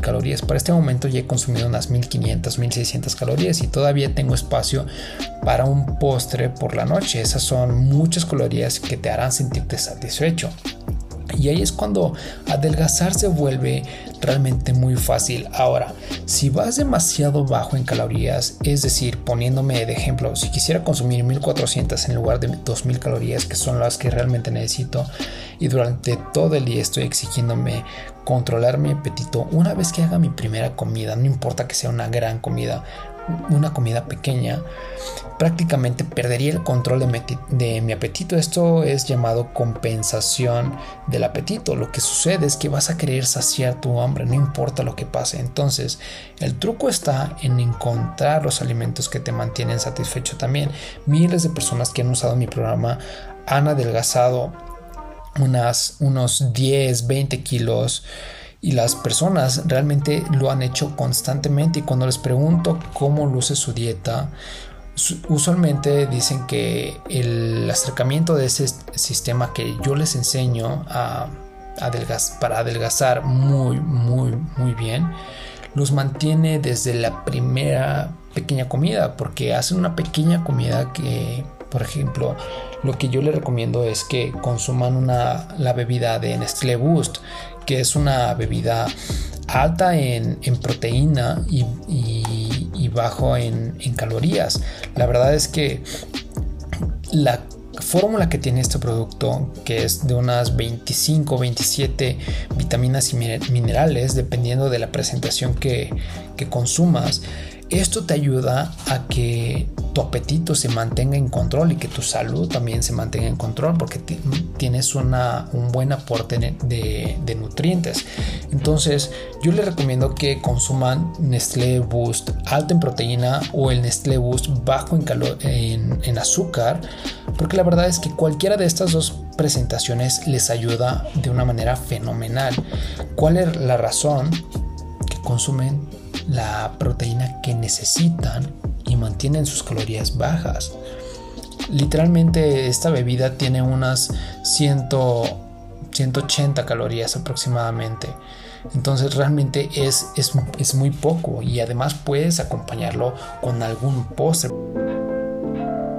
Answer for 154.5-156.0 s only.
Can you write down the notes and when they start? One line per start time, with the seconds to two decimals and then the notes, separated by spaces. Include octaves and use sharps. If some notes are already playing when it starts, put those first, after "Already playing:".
Already playing: A2 F3 A3 C4 B4
154.75 E3 A3 C4 C5
154.92 C5
155.09 C5
155.43 D3 A3 C4
155.60 F5
155.67 E5
155.77 D5